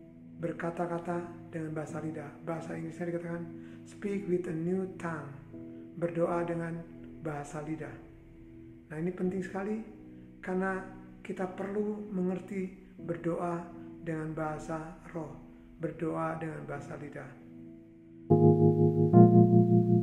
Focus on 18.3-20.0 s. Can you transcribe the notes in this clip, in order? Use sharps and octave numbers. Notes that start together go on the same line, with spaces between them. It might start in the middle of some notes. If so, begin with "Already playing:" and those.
Already playing: G#2 D#3 A#3 F4 G#4
A#2 F3 G#3 F4